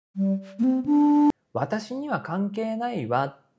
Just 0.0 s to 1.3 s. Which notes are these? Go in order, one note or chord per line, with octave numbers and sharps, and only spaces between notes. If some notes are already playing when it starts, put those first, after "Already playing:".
G3
A#3
C4
D4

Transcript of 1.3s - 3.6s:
私には関係ないわっ